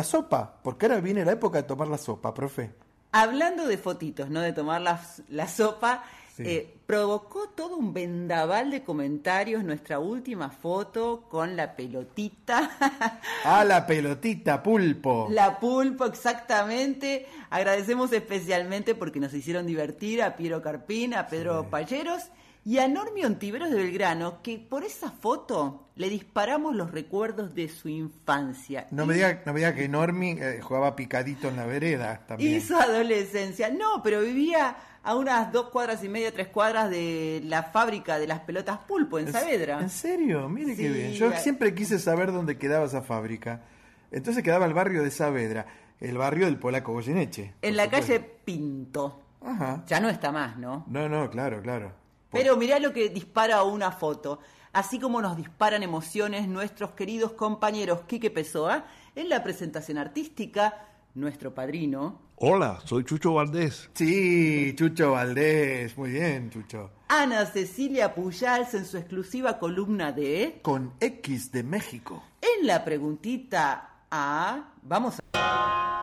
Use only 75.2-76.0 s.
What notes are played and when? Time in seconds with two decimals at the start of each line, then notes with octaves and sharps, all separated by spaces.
75.34 F4 D#5 F#5 G#5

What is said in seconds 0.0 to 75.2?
sopa, porque ahora viene la época de tomar la sopa, profe. Hablando de fotitos, ¿no? De tomar la, la sopa, Sí. eh, provocó todo un vendaval de comentarios nuestra última foto con la pelotita. Ah, la pelotita, pulpo. La pulpo, exactamente. Agradecemos especialmente porque nos hicieron divertir a Piero Carpín, a Pedro Palleros y a Normi Ontiveros de Belgrano, que por esa foto le disparamos los recuerdos de su infancia. No me diga, no me diga que Normi eh, jugaba picadito en la vereda también. Y su adolescencia. No, pero vivía a unas dos cuadras y media, tres cuadras de la fábrica de las pelotas pulpo en Saavedra. ¿En serio? Mire qué bien. Yo la- siempre quise saber dónde quedaba esa fábrica. Entonces quedaba el barrio de Saavedra, el barrio del polaco Goyeneche. En la supuesto. calle Pinto. Ajá. Ya no está más, ¿no? No, no, claro, claro. Pero mirá lo que dispara una foto. Así como nos disparan emociones nuestros queridos compañeros Quique Pessoa en la presentación artística, nuestro padrino, Hola, soy Chucho Valdés. Sí, Chucho Valdés, muy bien, Chucho. Ana Cecilia Pujals en su exclusiva columna de Con X de México. En la preguntita A, vamos